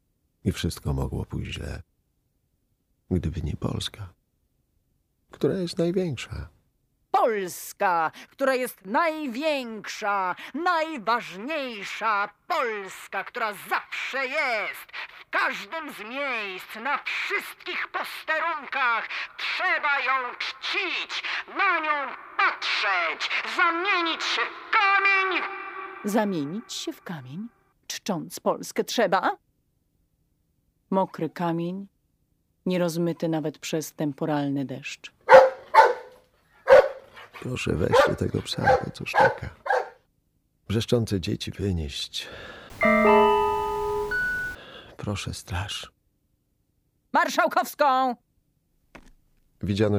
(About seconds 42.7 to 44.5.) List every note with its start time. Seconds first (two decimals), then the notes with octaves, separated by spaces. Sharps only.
42.81 A3 D#5 E5 D6 C7
43.05 G#4 A5 B5
44.11 F#6